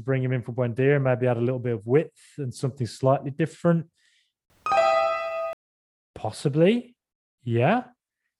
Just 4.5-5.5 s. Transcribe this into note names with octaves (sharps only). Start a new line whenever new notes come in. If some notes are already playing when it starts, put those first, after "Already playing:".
D#6
G5
E5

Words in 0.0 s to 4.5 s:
bring him in for Buendia and maybe add a little bit of width and something slightly different?